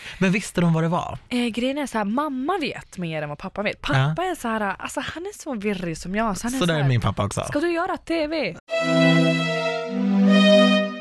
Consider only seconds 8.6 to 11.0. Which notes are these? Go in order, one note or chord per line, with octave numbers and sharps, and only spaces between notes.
E3 C4 B4 E5
A#4 F5
G3 B3
D#5